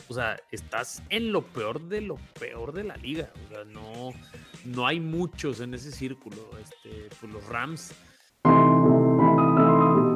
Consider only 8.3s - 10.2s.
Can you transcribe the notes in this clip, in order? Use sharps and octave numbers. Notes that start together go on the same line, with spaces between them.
C3 E3 A3 D#4 C6
C3 E3 A3 D#4
C3 E3 A3 D#4 B5
D#6
C3 E3 A3 D#4 E6
C6
D#6
B2 G3 D#4